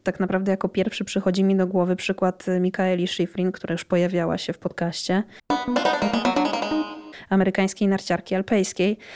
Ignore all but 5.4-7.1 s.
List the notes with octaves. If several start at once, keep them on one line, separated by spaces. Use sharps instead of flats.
B3 D4
B3
D4 F4
B3 D#4
D4
G#3 A#3
G#3 A#3
F#3 B3
F#3 D4
G#3
A#3
G#3
D#4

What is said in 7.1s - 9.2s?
amerykańskiej narciarki alpejskiej.